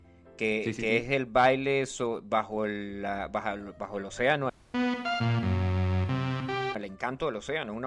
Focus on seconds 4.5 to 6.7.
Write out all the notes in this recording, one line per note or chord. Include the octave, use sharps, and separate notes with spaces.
B3
F5
A#2
F#2
C3
G4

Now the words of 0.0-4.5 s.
Que, Ah, Sí, sí, que sí. es el baile so- bajo, el, la- bajo, el- bajo el océano,